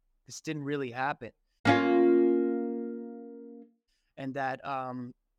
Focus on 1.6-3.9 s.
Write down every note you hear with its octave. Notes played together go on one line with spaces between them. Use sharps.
A#3 C#4 F4